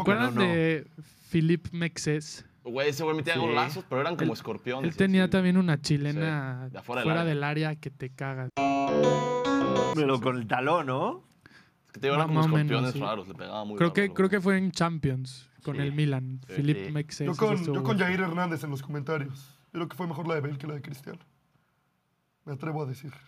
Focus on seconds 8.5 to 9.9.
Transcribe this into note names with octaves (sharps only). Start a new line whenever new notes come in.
C#3
D2
B3
C#4
C2
B3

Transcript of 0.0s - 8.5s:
acuerdan no, no. de Philippe Mexes? Güey, ese güey metía Sí. golazos, pero eran como Él- escorpiones. Él tenía así. también una chilena Sí, de afuera fuera, del del área que te cagas.